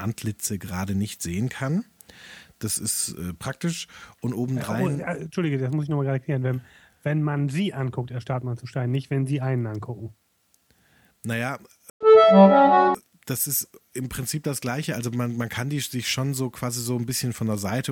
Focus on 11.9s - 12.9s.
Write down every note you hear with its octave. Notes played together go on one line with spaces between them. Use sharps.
A4
E5
G3
C#4
F#4